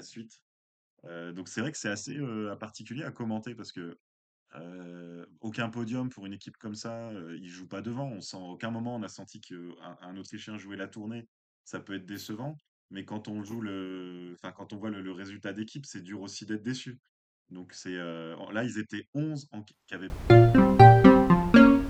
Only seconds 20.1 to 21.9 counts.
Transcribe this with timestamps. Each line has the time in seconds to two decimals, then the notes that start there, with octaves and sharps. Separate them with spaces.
20.30 A#2 F4 F5
20.55 G3 C4
20.79 A#2 G4 G5
21.04 G3 C4
21.30 F3
21.54 A#3 C#4